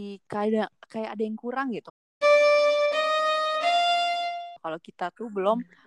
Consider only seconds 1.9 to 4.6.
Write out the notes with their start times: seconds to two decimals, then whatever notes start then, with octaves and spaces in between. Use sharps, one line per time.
2.22 D5
2.92 D#5
3.61 F5